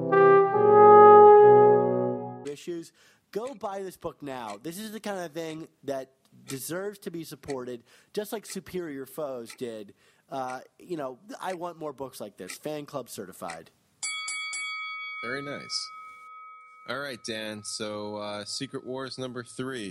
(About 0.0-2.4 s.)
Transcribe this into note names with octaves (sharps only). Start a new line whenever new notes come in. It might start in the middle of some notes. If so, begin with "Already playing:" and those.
Already playing: C3 E3
G4
A#2 F#3 G#4
B2 F#3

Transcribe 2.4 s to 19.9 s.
issues, go buy this book now. This is the kind of thing that deserves to be supported, just like Superior Foes did. Uh, you know, I want more books like this. Fan club certified. Very nice. All right, Dan. So, uh, Secret Wars number three.